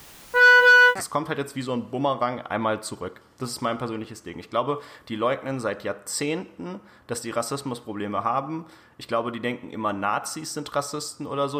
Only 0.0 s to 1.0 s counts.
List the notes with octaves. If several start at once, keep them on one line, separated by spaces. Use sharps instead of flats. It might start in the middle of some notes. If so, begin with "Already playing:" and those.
B4
B4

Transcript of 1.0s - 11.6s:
das kommt halt jetzt wie so ein Bumerang einmal zurück. Das ist mein persönliches Ding. Ich glaube, die leugnen seit Jahrzehnten, dass die Rassismusprobleme haben. Ich glaube, die denken immer, Nazis sind Rassisten oder so.